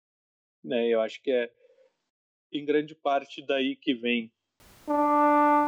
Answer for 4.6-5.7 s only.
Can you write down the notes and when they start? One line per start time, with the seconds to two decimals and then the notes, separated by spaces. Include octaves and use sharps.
4.88 D4